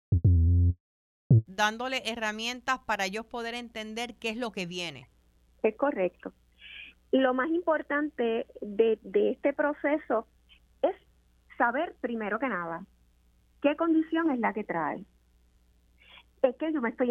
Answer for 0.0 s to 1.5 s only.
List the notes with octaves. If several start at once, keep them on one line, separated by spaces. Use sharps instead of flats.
E2
F2
E2
F2
A2